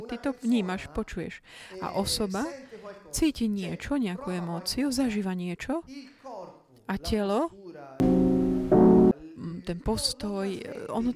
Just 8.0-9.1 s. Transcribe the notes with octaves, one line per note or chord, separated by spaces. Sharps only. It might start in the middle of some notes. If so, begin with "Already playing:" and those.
Already playing: C3 F#3 C4 D#4
C3 F#3 A3 D#4 F#4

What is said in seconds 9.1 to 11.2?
ten postoj, ono